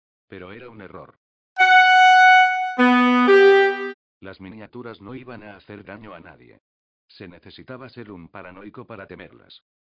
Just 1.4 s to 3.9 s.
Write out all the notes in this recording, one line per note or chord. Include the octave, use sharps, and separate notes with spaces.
F#5
B3
G4